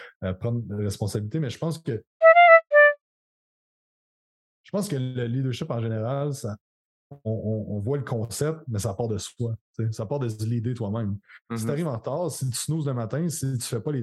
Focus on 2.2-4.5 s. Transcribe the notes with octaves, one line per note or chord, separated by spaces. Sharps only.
E5
F5
E5
D5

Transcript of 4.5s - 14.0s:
je pense que le leadership en général, ça, on, voit le concept, mais ça part de soi. Ça part de l'idée toi-même. Si mm-hmm. tu arrives en retard, si tu snoozes le matin, si tu ne fais pas les